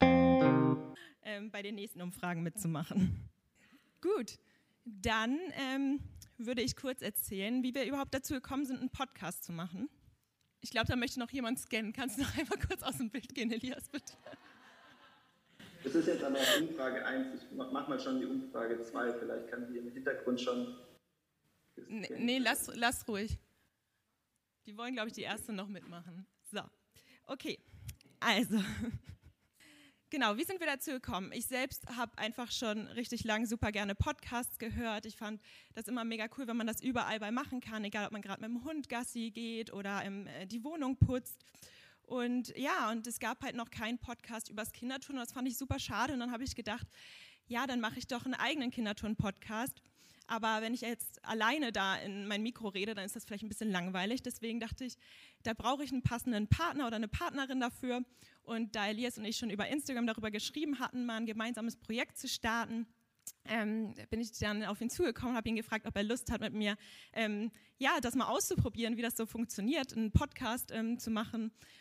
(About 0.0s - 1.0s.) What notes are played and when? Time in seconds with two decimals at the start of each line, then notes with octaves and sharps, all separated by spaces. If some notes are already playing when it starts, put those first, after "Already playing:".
0.02 F2 C4
0.41 C3 D#3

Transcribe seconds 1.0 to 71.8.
ähm, bei den nächsten Umfragen mitzumachen. Gut, dann ähm, würde ich kurz erzählen, wie wir überhaupt dazu gekommen sind, einen Podcast zu machen. Ich glaube, da möchte noch jemand scannen. Kannst du noch einmal kurz aus dem Bild gehen, Elias, bitte? Das ist jetzt aber Umfrage 1. Ich mach mal schon die Umfrage 2. Vielleicht kann die im Hintergrund schon. Nee, nee lass, lass ruhig. Die wollen, glaube ich, die erste noch mitmachen. So, okay. Also, Genau, wie sind wir dazu gekommen? Ich selbst habe einfach schon richtig lang super gerne Podcasts gehört. Ich fand das immer mega cool, wenn man das überall bei machen kann, egal ob man gerade mit dem Hund Gassi geht oder im, äh, die Wohnung putzt. Und ja, und es gab halt noch keinen Podcast übers Kindertun und das fand ich super schade. Und dann habe ich gedacht, ja, dann mache ich doch einen eigenen Kinderturn-Podcast. Aber wenn ich jetzt alleine da in mein Mikro rede, dann ist das vielleicht ein bisschen langweilig. Deswegen dachte ich, da brauche ich einen passenden Partner oder eine Partnerin dafür. Und da Elias und ich schon über Instagram darüber geschrieben hatten, mal ein gemeinsames Projekt zu starten, ähm, bin ich dann auf ihn zugekommen, habe ihn gefragt, ob er Lust hat, mit mir ähm, ja das mal auszuprobieren, wie das so funktioniert, einen Podcast ähm, zu machen.